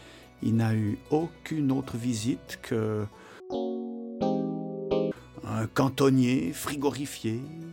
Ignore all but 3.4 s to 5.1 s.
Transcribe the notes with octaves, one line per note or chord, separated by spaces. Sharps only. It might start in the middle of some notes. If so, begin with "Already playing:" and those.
Already playing: F#4
A#3 C#4 F#4
E3 G#3 C4 D#4 G4
E3 G#3 C4 D#4 G4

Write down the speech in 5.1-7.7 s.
un cantonnier frigorifié,